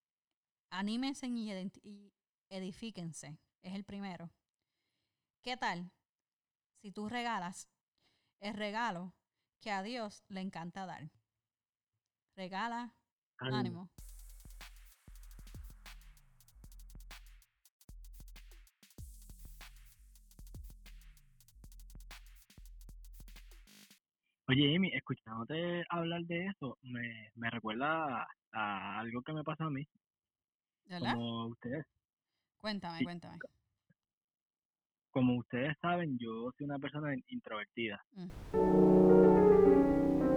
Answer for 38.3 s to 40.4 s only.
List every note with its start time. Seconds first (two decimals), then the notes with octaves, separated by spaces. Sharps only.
38.54 F#2 D#3 F#3 A4
38.82 A4
39.09 A#4
39.23 A4
39.37 G#4
39.52 G4
39.65 D#3 F#3 B3 C#4
40.21 C4